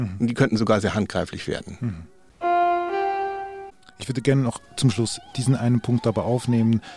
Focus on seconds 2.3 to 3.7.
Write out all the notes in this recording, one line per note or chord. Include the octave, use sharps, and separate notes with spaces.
F4
G4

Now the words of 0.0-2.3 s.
Mhm. Und die könnten sogar sehr handgreiflich werden. Mhm.